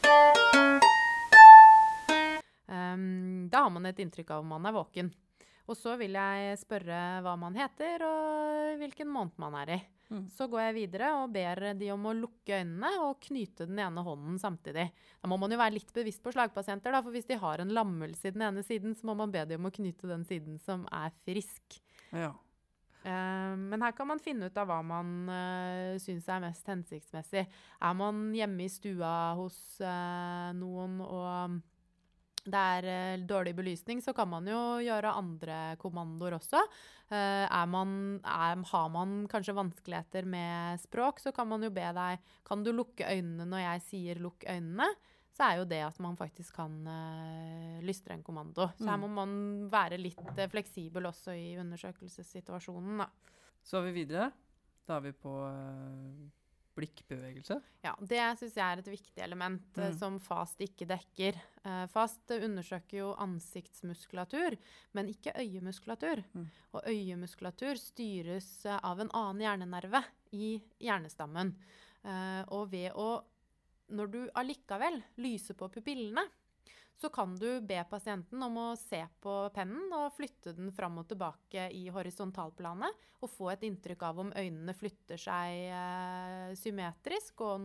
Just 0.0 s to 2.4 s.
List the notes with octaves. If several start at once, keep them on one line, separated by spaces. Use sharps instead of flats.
D4
A#4
C#4
A#5
A5
D#4